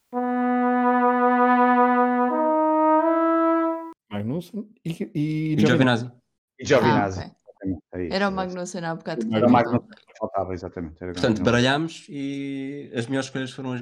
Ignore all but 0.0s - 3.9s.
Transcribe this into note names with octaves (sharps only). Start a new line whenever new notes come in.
B3
D#4
E4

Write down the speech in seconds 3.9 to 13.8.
Magnussen e, e, E Giovinazzi. E Giovinazzi. Ah, ok. Isso, Era o. Magnussen há bocado que Era o. Magnussen faltava, exatamente. Portanto, baralhámos e as melhores escolhas foram as